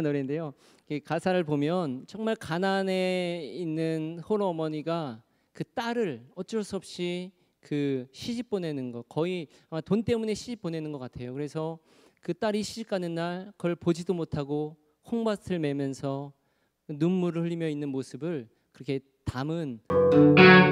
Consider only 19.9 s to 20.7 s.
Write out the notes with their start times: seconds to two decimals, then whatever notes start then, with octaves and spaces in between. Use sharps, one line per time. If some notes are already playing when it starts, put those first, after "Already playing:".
Already playing: F#2 C#3 E3
20.12 D3
20.38 A#2 F#3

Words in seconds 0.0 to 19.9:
노래인데요. 가사를 보면 정말 가난에 있는 홀로 어머니가 그 딸을 어쩔 수 없이 그 시집 보내는 거 거의 아마 돈 때문에 시집 보내는 것 같아요. 그래서 그 딸이 시집 가는 날 그걸 보지도 못하고 홍밭을 매면서 눈물을 흘리며 있는 모습을 그렇게 담은